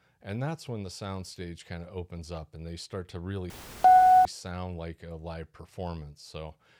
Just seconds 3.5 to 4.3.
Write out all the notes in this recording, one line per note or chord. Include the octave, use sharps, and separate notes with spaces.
F#5